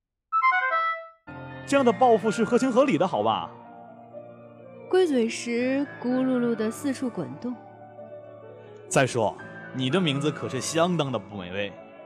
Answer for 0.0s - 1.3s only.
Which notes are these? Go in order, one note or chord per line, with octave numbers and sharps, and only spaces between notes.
E6
C6
F#5
C5
E5